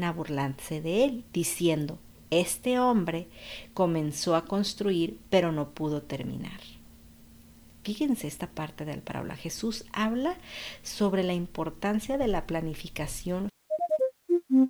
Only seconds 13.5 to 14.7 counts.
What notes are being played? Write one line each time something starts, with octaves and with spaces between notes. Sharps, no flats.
D#5
F5
D#5
C5
F4
C4